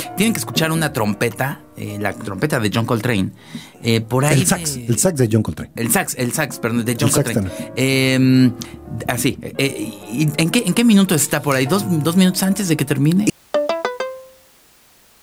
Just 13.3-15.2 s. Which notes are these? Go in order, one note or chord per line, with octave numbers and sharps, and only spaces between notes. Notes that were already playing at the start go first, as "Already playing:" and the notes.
D4
E4
B4
C5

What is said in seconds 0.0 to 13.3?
tienen que escuchar una trompeta eh, la trompeta de John Coltrane. Eh, por ahí el sax, el sax de John Coltrane. El sax, el sax, perdón, de John Coltrane. Eh, así, ¿en, qué, ¿en qué minuto está por ahí? ¿Dos, minutos antes de que termine?